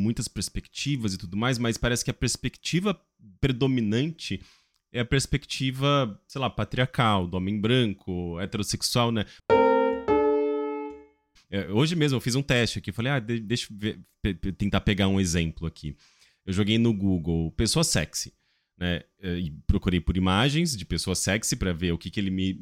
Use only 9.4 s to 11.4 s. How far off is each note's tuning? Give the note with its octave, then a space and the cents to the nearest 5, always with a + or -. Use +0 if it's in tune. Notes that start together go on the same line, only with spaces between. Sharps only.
A3 +0 C4 +0 A#4 -25
D4 +0 A4 -40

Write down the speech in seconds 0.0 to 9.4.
muitas perspectivas e tudo mais, mas parece que a perspectiva predominante é a perspectiva, sei lá, patriarcal, do homem branco, heterossexual, né?